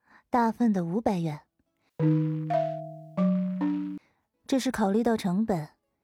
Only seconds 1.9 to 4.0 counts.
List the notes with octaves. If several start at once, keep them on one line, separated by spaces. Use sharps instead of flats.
D#3 D#4
E5 F5
F#3 D6
D4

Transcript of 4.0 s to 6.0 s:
这是考虑到成本，